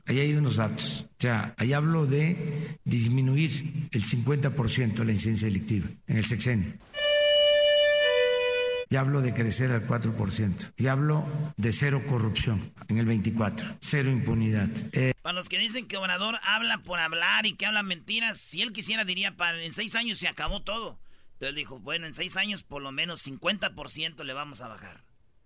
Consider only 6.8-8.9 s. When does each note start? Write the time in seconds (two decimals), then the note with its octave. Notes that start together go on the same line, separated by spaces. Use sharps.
6.96 D5
8.01 B4